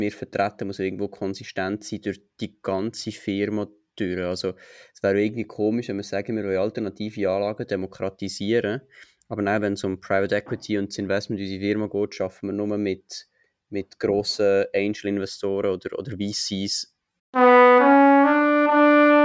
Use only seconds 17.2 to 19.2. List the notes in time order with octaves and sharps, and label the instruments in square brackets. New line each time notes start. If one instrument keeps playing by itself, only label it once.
[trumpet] B3
C#4
D4
D4